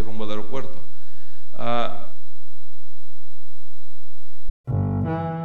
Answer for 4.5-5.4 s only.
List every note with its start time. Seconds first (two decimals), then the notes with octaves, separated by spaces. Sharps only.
4.67 G1
5.07 E3